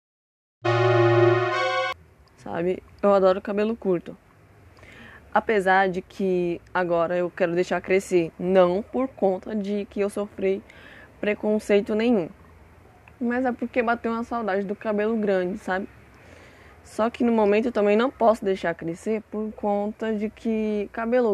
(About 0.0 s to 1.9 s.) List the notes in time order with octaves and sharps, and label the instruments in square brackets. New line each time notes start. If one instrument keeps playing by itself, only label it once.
[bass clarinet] A#2 [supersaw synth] F4 F#4 D#5
[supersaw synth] C5 F#5 C#6